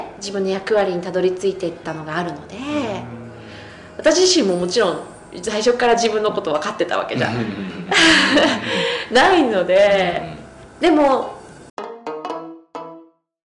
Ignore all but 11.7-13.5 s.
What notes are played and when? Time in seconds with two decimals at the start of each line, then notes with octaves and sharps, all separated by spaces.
11.78 G#3
11.84 A#3
12.07 D#3 D#4
12.25 F#4
12.30 E3 E4
12.75 E3 E4